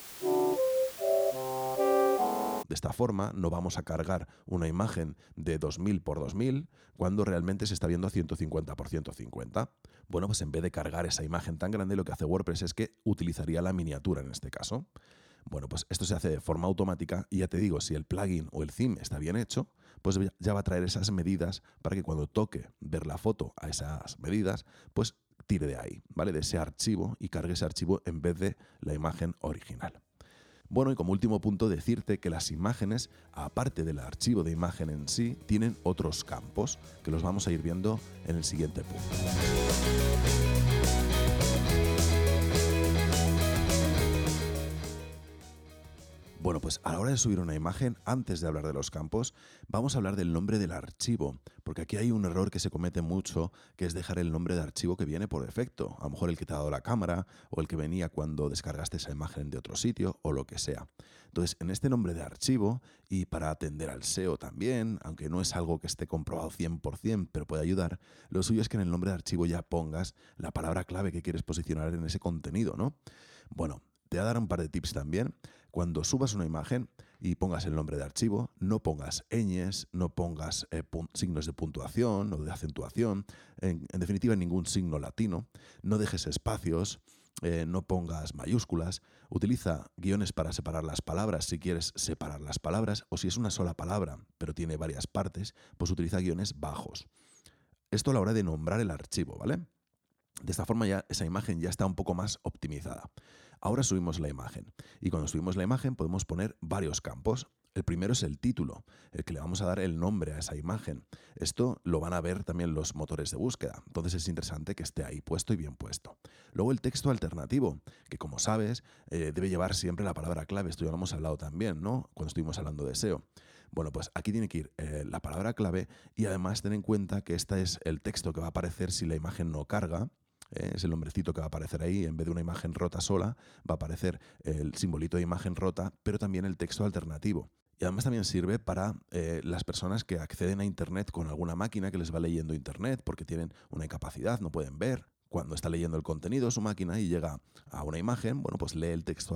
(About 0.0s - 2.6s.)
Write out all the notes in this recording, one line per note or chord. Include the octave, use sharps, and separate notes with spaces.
C#3 E3 D4 E4 F#4
C5
G4 C#5 D5 E5
C3
C#4 G4 C5 D5
F#1 F#2 A2 G#3 B3 F#5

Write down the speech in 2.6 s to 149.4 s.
De esta forma no vamos a cargar una imagen de 2000 por 2000 cuando realmente se está viendo a 150 por 150. Bueno, pues en vez de cargar esa imagen tan grande, lo que hace WordPress es que utilizaría la miniatura en este caso. Bueno, pues esto se hace de forma automática y ya te digo, si el plugin o el theme está bien hecho, pues ya va a traer esas medidas para que cuando toque ver la foto a esas medidas, pues tire de ahí, ¿vale? De ese archivo y cargue ese archivo en vez de la imagen original. Bueno, y como último punto, decirte que las imágenes, aparte del archivo de imagen en sí, tienen otros campos que los vamos a ir viendo en el siguiente punto. Bueno, pues a la hora de subir una imagen, antes de hablar de los campos, vamos a hablar del nombre del archivo, porque aquí hay un error que se comete mucho, que es dejar el nombre de archivo que viene por defecto, a lo mejor el que te ha dado la cámara o el que venía cuando descargaste esa imagen de otro sitio o lo que sea. Entonces, en este nombre de archivo, y para atender al SEO también, aunque no es algo que esté comprobado 100%, pero puede ayudar, lo suyo es que en el nombre de archivo ya pongas la palabra clave que quieres posicionar en ese contenido, ¿no? Bueno, te voy a dar un par de tips también. Cuando subas una imagen y pongas el nombre de archivo, no pongas ñes, no pongas eh, signos de puntuación o de acentuación, en, definitiva ningún signo latino, no dejes espacios, eh, no pongas mayúsculas, utiliza guiones para separar las palabras si quieres separar las palabras, o si es una sola palabra pero tiene varias partes, pues utiliza guiones bajos. Esto a la hora de nombrar el archivo, ¿vale? De esta forma ya esa imagen ya está un poco más optimizada. Ahora subimos la imagen y cuando subimos la imagen podemos poner varios campos. El primero es el título, el que le vamos a dar el nombre a esa imagen. Esto lo van a ver también los motores de búsqueda, entonces es interesante que esté ahí puesto y bien puesto. Luego el texto alternativo, que como sabes eh, debe llevar siempre la palabra clave, esto ya lo hemos hablado también, ¿no? Cuando estuvimos hablando de SEO. Bueno, pues aquí tiene que ir eh, la palabra clave y además ten en cuenta que este es el texto que va a aparecer si la imagen no carga ¿eh? es el nombrecito que va a aparecer ahí, en vez de una imagen rota sola, va a aparecer el simbolito de imagen rota, pero también el texto alternativo. Y además también sirve para eh, las personas que acceden a Internet con alguna máquina que les va leyendo Internet porque tienen una incapacidad, no pueden ver, cuando está leyendo el contenido de su máquina y llega a una imagen, bueno, pues lee el texto